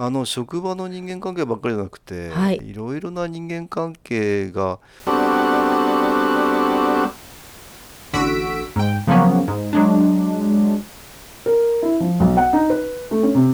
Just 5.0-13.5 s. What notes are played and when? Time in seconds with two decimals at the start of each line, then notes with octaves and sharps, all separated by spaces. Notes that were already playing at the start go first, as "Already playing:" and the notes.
5.07 G3 B3 C4 D4 F#4 A4
8.13 A1 D3 F#4 E6 B6 D7
8.76 G#2 G5
9.07 C#3 F3 F#3 A#3 B3 C#4
9.48 G#2
9.73 F#3 G#3 D4
11.46 A#4
11.82 E4
12.00 F3
12.20 B1
12.37 F#5
12.53 D#4
12.70 B4
13.11 A3
13.23 C#4
13.35 C3